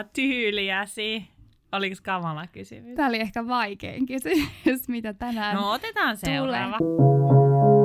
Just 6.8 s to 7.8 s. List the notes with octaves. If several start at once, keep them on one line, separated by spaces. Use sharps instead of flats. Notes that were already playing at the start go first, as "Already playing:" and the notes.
Already playing: E3
C#3
C#3
G#3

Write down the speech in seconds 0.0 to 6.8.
tyyliäsi? Oliko kamala kysymys? Tämä oli ehkä vaikein kysymys, mitä tänään No otetaan seuraava.